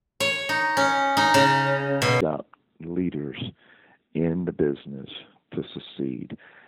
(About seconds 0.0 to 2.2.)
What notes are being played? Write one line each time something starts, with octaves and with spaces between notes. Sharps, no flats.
C#5
D#4
C#4
D#4
C#3
B2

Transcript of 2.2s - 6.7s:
up leaders in the business to succeed.